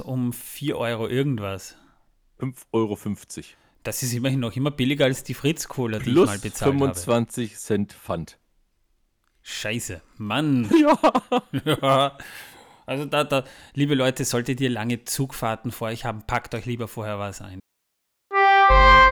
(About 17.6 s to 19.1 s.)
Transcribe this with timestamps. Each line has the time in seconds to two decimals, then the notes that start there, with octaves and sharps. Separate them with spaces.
18.34 G4
18.70 G1 C5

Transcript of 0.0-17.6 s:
um 4 Euro irgendwas. 5,50 Euro. Das ist immerhin noch immer billiger als die Fritz-Cola, die ich mal bezahlt habe. 25 Cent Pfand. Scheiße, Mann. Ja. Ja. Also da, da, liebe Leute, solltet ihr lange Zugfahrten vor euch haben, packt euch lieber vorher was ein.